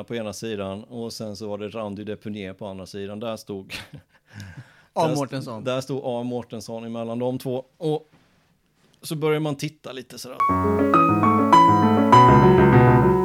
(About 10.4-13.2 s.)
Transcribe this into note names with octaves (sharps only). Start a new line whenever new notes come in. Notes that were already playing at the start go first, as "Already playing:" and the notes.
Already playing: C#6
F#2
G#3
C#4
E3 D#6
G#2
A3 C#6
C#4
E3 B5
G#2
A3
C#4
B2 B5
C#2
F#3
C#2
B2
C#2
F#3